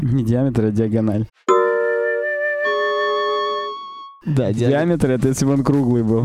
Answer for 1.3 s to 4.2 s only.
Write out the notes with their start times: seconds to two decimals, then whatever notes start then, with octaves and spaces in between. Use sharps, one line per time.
1.49 F#4 A#4 D5 D#6 E6
2.65 G#4 C#6